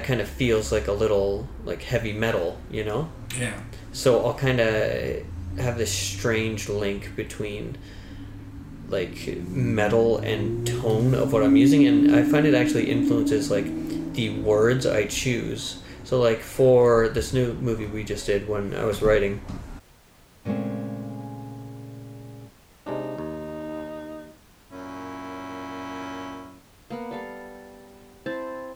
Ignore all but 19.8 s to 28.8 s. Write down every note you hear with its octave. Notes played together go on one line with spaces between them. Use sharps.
A#2 C#3 G#3 A3 C4
C3 G#3 D4 D#4
D#2
F#2 A#2 C#4 E4
A#3 B3 F#5
G3 A4 F5
C4 E4 C5 A5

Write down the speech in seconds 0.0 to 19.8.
kind of feels like a little like heavy metal, you know? Yeah. So I'll kind of have this strange link between like metal and tone of what I'm using, and I find it actually influences like the words I choose. So like for this new movie we just did when I was writing,